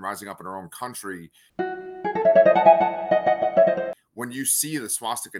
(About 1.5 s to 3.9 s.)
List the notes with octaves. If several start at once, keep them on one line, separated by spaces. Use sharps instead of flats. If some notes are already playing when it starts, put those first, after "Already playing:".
F#4
G#4
A4
C#5 E5
C#5 E5
C5 D#5
F#5 A5
E5 G#5
F#5 A5
D#5 F#5
D#5 F#5
D#5 F#5
C#5 E5
C5 D#5
C5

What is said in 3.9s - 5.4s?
when you see the swastika